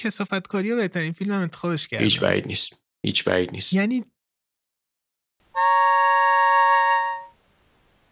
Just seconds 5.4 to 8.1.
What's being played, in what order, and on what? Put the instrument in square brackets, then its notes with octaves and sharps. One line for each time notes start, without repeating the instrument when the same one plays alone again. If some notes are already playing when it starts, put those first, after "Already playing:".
[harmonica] C#5 A#5